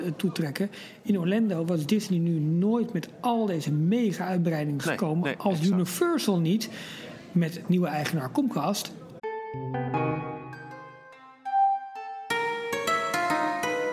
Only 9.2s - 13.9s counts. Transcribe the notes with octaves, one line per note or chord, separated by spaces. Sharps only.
A4
C3
B3 G5
D#3 F#4 G#5
G6
C5
C4
G5
A4
A#4
C#5
E5
F4
D#4
B4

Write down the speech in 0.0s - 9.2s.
toetrekken. In Orlando was Disney nu nooit met al deze mega uitbreidingen Nee, gekomen. nee, als exact. Universal niet met nieuwe eigenaar Comcast